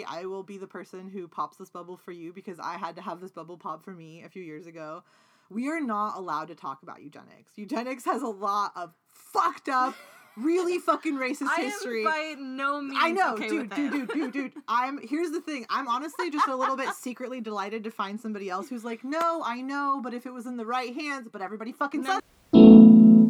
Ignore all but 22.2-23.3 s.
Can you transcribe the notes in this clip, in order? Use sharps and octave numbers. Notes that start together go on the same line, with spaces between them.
E3 F#3 A3 B3 C#4 E4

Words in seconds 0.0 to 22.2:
I will be the person who pops this bubble for you because I had to have this bubble pop for me a few years ago. We are not allowed to talk about eugenics. Eugenics has a lot of fucked up, really fucking racist I history. by no means I know, okay dude, dude, dude, dude, dude. I'm here's the thing. I'm honestly just a little bit secretly delighted to find somebody else who's like, no, I know, but if it was in the right hands, but everybody fucking No, says